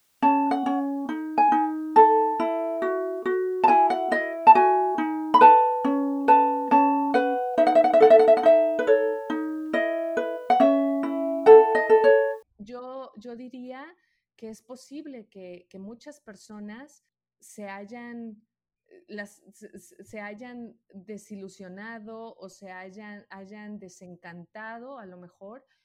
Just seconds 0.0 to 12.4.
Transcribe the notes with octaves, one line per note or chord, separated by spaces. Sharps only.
C#4 A5
F#5
C#4
D#4
G#5
D#4
A4 A5
E4
F#4
F#4
A5
E4 G#5
F#5
E4 D#5
A5
F#4 G#5
D#4
B5
B4 A5
C#4
B4 A5
C#4 A5
B4 F#5
D#4 E5
F#5
E5
F#5
E5
A4 F#5
E5
F#5
E5
F#5
D#4 E5
B4
A4 C#5
D#4
E4 D#5
B4
F#5
C#4 E5
E4
A4 F#5
D#5
A4
C#5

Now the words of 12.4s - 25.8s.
Yo, yo diría que es posible que, que muchas personas se hayan las, se hayan desilusionado o se hayan, hayan desencantado a lo mejor